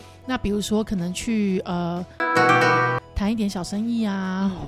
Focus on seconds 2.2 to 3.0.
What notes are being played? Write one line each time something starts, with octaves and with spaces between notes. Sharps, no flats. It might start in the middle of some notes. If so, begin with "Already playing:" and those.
Already playing: B3 E4
B2 F#4
G4
B3 F#4